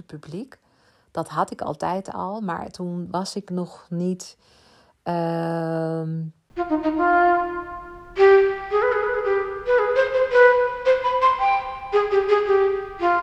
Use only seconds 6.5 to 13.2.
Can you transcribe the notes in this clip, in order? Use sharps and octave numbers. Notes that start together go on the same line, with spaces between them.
F4
D#4
D#4
F4
G4
G#4
B4
G#4
B4
G#4
G4
B4
G#4
C5
C5
B4
C5
B5
C6
G5
G#4
G4
G#4
G4
F4